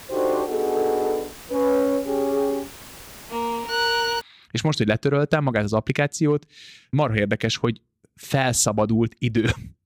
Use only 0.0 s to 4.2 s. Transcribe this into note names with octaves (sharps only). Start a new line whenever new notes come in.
D4 D#4 F#4 G4 A4 C5
B3 D4 D#4 F#4 G#4 A4
C#4 B4
C#4 G4 G#4
A#3
A#4 F#6